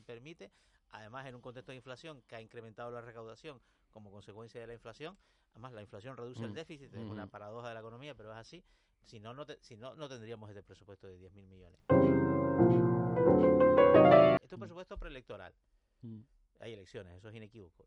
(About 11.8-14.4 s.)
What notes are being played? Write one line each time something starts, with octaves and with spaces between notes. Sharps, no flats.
F#2 C#3 E3 G3 C4 C5
C2 A#2 F3
B4
F2 D3 F#3 A3 C4 C5
C5
C5
B4 C#5
C3 D#3 F#3 C#5 D#5
F5
D5 E5